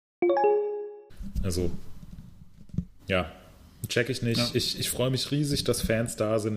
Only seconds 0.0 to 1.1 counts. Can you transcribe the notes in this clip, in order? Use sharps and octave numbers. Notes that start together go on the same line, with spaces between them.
F4
C#5
G#5
G#4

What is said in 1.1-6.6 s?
Also, ja, check ich nicht. Ja. Ich, ich freue mich riesig, dass Fans da sind.